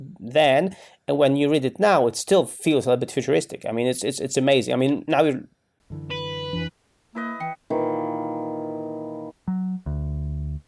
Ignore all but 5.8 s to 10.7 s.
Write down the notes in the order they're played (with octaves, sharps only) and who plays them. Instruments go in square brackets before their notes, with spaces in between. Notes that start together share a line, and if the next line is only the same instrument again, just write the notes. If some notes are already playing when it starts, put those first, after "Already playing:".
[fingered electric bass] F#2 D3 E3
[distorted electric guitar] B4
[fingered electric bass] F2 D4 [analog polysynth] E3
[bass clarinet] A#3 [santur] E4 B4 D#5
[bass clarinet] E3 [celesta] G5 C#7
[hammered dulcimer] A#2 D#3 E3
[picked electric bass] F#3
D2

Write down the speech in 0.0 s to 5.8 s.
then. And when you read it now it still feels a little bit futuristic. I mean it's it's, it's amazing. I mean now you're